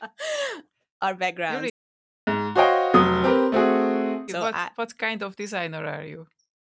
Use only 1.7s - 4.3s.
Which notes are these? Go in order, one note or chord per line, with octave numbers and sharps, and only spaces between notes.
G#2
F#4 C5 C#5 D#5 F5 G5
F1 F#3 D#6
C4 G4 A#4 B4
A3 C4 F#4 G#4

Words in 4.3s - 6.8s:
So what, I, what kind of designer are you?